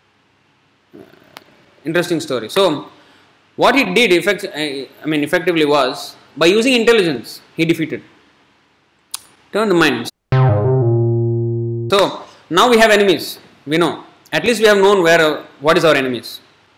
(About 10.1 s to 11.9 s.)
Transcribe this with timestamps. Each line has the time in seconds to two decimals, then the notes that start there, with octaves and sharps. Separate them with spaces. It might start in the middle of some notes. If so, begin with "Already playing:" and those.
10.32 C3
10.49 G#2
10.64 C3
10.82 A#2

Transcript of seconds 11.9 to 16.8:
So now we have enemies. We know. At least we have known where uh, what is our enemies.